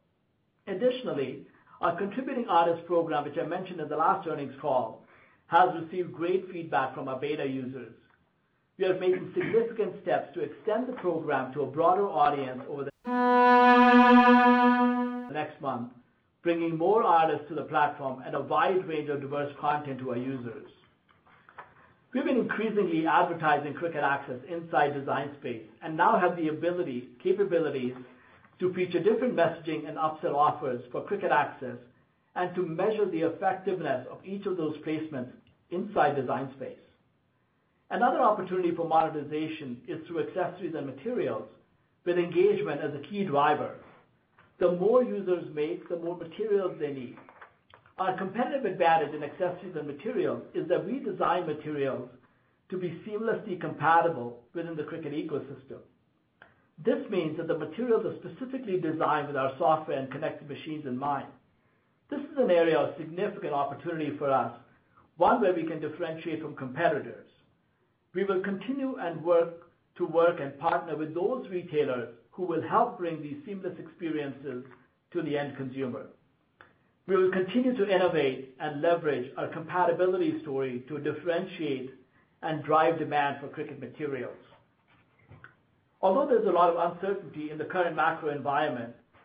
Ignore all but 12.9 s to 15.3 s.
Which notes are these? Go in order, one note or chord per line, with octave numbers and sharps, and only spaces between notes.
B3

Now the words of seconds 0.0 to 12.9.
Additionally, Our contributing artist program, which I mentioned in the last earnings call, has received great feedback from our beta users. We are making significant steps to extend the program to a broader audience over the